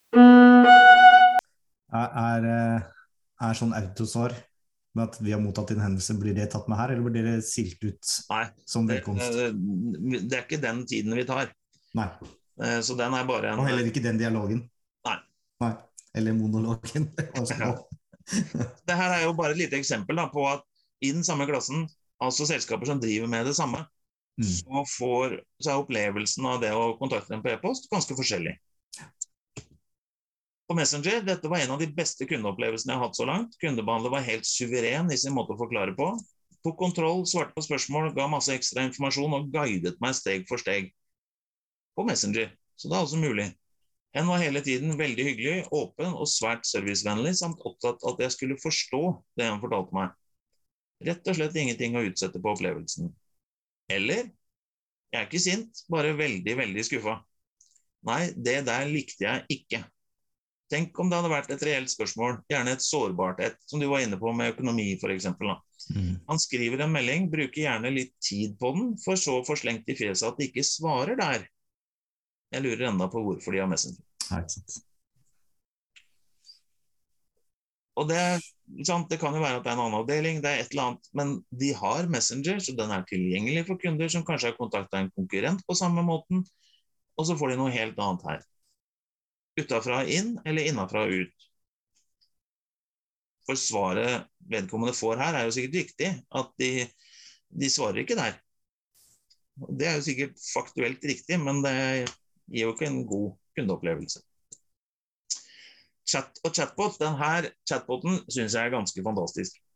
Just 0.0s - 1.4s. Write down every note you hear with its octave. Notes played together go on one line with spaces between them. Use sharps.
B3
F#5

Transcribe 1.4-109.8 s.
Er, er, eh, er sånn autosvar med at vi har mottatt din hendelse, blir det tatt med her, eller blir det silt ut Nei, som velkomst? Det, det, er ikke den tiden vi tar. Nei. Eh, så den er bare en Og heller ikke den dialogen? Nei. Nei. Eller monologen. ja. Det her er jo bare et lite eksempel da, på at i den samme klassen, altså selskaper som driver med det samme, Mm. så, får, så, er opplevelsen av det å kontakte dem på e-post ganske forskjellig. På Messenger dette var en av de beste kundeopplevelsene jeg har hatt så langt. Kundebehandler var helt suveren i sin måte å forklare på. Tok kontroll, svarte på spørsmål, ga masse ekstra informasjon og guidet meg steg for steg. På Messenger. Så det er altså mulig. Hen var hele tiden veldig hyggelig, åpen og svært servicevennlig, samt opptatt av at jeg skulle forstå det han fortalte meg. Rett og slett ingenting å utsette på opplevelsen. Eller jeg er ikke sint, bare veldig, veldig skuffa. Nei, det der likte jeg ikke. Tenk om det hadde vært et reelt spørsmål, gjerne et sårbart et, som du var inne på med økonomi f.eks. Mm. Han skriver en melding, bruker gjerne litt tid på den, for så å få slengt i fjeset at de ikke svarer der. Jeg lurer enda på hvorfor de har Messenger. Ja, ikke sant. Og det, det, kan jo være at det er en annen avdeling, det er et eller annet, men de har Messenger, så den er tilgjengelig for kunder som kanskje har kontakta en konkurrent på samme måten, og så får de noe helt annet her. Utafra inn eller innafra ut. For svaret vedkommende får her, er jo sikkert riktig. At de, de svarer ikke der. Det er jo sikkert faktuelt riktig, men det gir jo ikke en god kundeopplevelse chat og chatbot, denne chatboten syns jeg er ganske fantastisk.